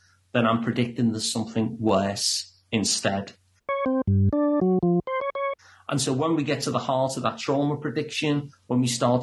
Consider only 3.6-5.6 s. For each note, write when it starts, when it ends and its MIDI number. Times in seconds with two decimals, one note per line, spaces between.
3.69 3.85 73
3.86 4.02 60
4.07 4.29 43
4.33 4.60 62
4.61 4.79 54
4.83 4.99 53
5.07 5.20 72
5.21 5.30 73
5.35 5.53 73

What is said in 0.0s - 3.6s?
then I'm predicting there's something worse instead.